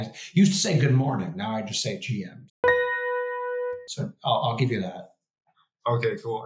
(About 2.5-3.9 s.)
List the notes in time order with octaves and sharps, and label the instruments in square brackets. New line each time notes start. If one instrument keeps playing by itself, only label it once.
[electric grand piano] B4 A#6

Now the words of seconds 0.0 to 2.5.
I used to say good morning. Now I just say GM.